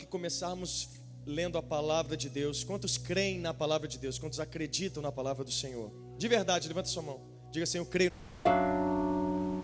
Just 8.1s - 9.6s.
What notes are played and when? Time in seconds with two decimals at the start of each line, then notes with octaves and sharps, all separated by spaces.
8.45 F#2 F#3 D4 E5 F5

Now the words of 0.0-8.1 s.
que começarmos lendo a palavra de Deus. Quantos creem na palavra de Deus? Quantos acreditam na palavra do Senhor? De verdade, levanta sua mão. Diga assim: Eu creio